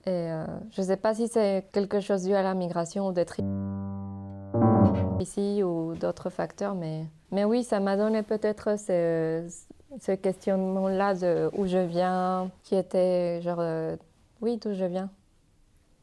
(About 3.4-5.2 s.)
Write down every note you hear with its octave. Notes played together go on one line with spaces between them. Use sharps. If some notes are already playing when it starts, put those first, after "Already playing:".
Already playing: G2
A#2
A2
G#2
G2
F#2